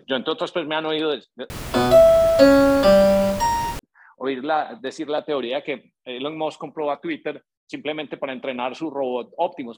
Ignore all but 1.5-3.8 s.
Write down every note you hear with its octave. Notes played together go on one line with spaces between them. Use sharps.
B2
E5
C#4
G3
A#5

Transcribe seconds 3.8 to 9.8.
oír decir la teoría que Elon Musk compró a Twitter simplemente para entrenar su robot Optimus,